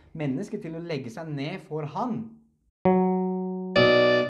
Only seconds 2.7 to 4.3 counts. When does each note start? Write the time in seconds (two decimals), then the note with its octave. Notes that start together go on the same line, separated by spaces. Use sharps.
2.85 F#3
3.76 B1 D5